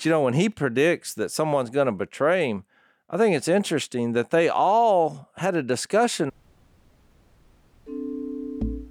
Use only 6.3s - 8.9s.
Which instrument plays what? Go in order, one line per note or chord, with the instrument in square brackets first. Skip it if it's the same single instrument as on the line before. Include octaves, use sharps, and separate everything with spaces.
[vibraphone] C4 D4 A4
[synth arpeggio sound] A1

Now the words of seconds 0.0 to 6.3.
you know, when he predicts that someone's going to betray him, I think it's interesting that they all had a discussion